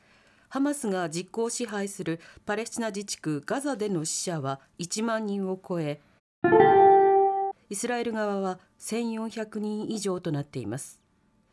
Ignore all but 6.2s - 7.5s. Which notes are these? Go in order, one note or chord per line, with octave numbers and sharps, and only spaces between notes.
F4
A4
G4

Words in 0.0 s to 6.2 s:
ハマスが実効支配するパレスチナ自治区ガザでの死者は1万人を超え